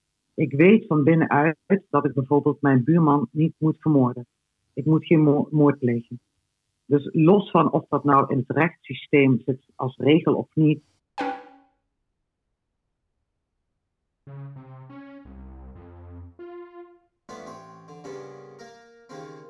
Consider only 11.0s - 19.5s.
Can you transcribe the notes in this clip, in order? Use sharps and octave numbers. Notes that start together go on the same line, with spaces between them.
C#4 B4 G5
C#3
C3
C#4
C2
F2
F4
A3 B3 C#4 D4 F4 B4
A1 C4 C#5
D3
G2 A#2 C#3 B3 C#4 D4
A#3 A#4
D#2 C#3 A#3 C4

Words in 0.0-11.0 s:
Ik weet van binnenuit dat ik bijvoorbeeld mijn buurman niet moet vermoorden. Ik moet geen mo- moord plegen. Dus los van of dat nou in het rechtssysteem zit als regel of niet,